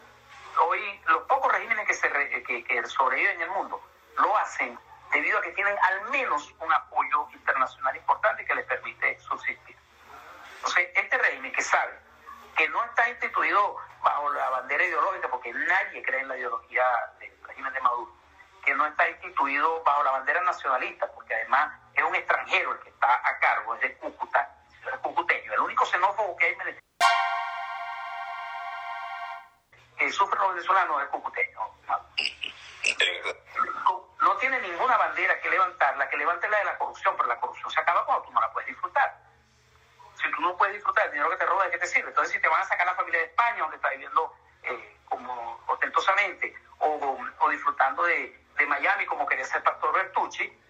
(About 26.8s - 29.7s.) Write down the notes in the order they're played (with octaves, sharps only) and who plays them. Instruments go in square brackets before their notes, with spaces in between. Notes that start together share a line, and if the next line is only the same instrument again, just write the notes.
[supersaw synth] F5 G5 A#5 C6 C#6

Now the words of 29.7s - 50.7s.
que sufre los venezolanos es cucuteño. No, no tiene ninguna bandera que levantar, la que levante la de la corrupción, pero la corrupción se acaba cuando tú no la puedes disfrutar. Si tú no puedes disfrutar el dinero que te roba, ¿de qué te sirve? Entonces, si te van a sacar la familia de España, donde está viviendo eh, como ostentosamente o, o disfrutando de, de, Miami como quería ser Pastor Bertucci,